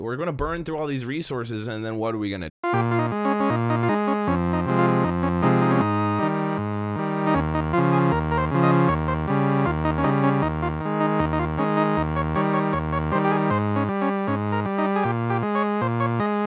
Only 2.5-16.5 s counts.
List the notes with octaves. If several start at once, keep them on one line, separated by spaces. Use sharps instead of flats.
F4
A#2 G4
F4
D#4
G#3
C#4
C#4
A#2 D#4
D#4
F4
G#3 D#4
C#4
F2 C#4
D#4
C3 F3 G#3
F4
F2 D#4
C#4
C3 F3 G#3 D#4
D#4
C#4
G#2 D#4
D#3 G3
G#2
D#3 G3
D#4
D#2 C#4
D#4
C#3 F3 F4
G#4
D#2 A#4
A#4
C5
C#3 F3
D#5
D#2 C#5
C5
C#3 G3
D#2 F4
D#4
C#4
C#3 G3 D#4
C#4
D#2 D#4
F4
D#3 G#3
D#4
D#2 D#4
D#4
F4
D#3 G#3 C#4
D#4
D#2 D#4
C#5
D#3 G3 C#5
C#5
D#2 C#5
C#5
D#3 G3 C5
G4
G#4
G#2 C5
C#4
G3
C#4
G#2 C#4
A#4
G3
D#4
G#4
A#2 G4
G4
G#3
C#5
A#2 C5
C#5
G#3 D#5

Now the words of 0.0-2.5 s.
We're going to burn through all these resources and then what are we going to